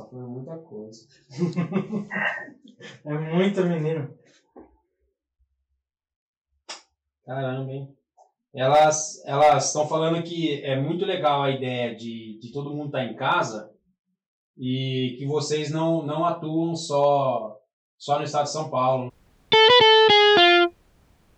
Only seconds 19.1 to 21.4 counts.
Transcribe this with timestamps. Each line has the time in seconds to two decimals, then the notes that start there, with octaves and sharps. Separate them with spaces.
19.53 A4
19.70 B4
19.81 A4
20.10 G#4
20.37 F4